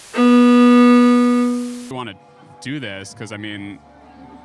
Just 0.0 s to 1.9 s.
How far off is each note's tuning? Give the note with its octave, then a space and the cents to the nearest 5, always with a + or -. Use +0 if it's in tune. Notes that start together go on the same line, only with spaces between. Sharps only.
B3 -20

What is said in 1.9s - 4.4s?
want to do this because I mean,